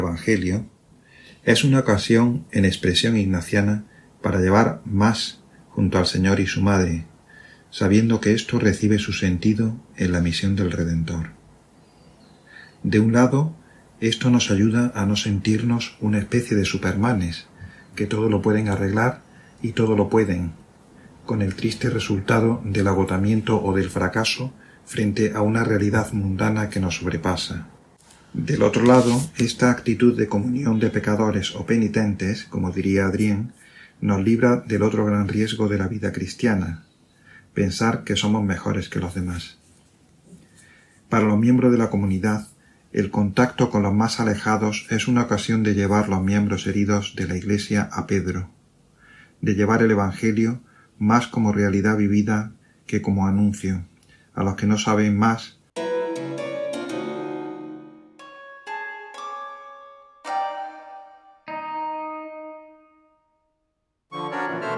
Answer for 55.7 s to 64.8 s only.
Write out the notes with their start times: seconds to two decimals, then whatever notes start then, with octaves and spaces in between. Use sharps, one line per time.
55.76 F#3 E4 B4 A#5
56.16 C#3 G3
56.38 C#4 C#5 D5
56.73 C4 D4 F4
56.89 D2 F3 D#4 F#4
58.19 C#5
58.67 G#4 A5
59.14 C#5 D6
60.25 D#4 D5 F5 G5
61.48 D#4 D#5
64.12 D3 F3 C#6
64.31 C#4 D4 F#4 A#4 C#5 D5
64.47 A#2 E3 F3
64.61 B2 A3 A4 C5 E5 F6